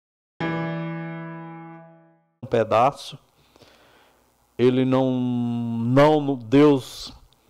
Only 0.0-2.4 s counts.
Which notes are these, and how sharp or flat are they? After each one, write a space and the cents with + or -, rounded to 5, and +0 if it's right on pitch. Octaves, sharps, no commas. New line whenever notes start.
E3 +0 A#3 -10 D5 +0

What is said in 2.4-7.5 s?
um pedaço. Ele não, não, Deus